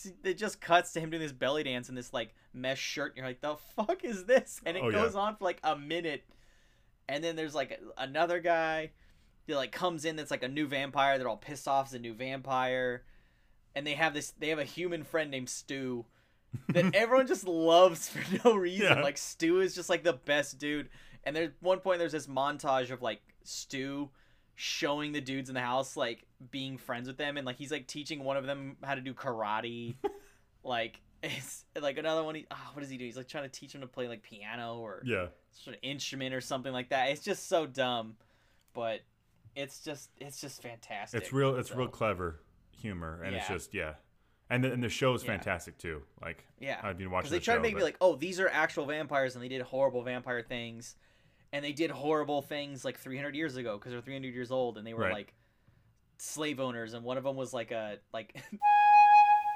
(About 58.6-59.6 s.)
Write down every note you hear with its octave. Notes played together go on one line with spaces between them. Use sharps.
G#5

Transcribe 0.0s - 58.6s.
it just cuts to him doing this belly dance in this like mesh shirt. And you're like, the fuck is this? And it Oh, yeah. goes on for like a minute, and then there's like another guy that like comes in that's like a new vampire. They're all pissed off as a new vampire, and they have this. They have a human friend named Stu that everyone just loves for no reason. Yeah. Like Stu is just like the best dude. And there's one point there's this montage of like Stu showing the dudes in the house like being friends with them and like he's like teaching one of them how to do karate. like it's like another one he oh, what does he do? He's like trying to teach him to play like piano or Yeah. sort of instrument or something like that. It's just so dumb. But it's just it's just fantastic. It's real. It's So, real clever humor, and it's just yeah. And the, and the show's Yeah. fantastic too. Like Yeah, I've been watching. they the try to show, make me but- like, oh, these are actual vampires, and they did horrible vampire things, and they did horrible things like 300 years ago because they're 300 years old, and they were Right. like slave owners, and one of them was like a like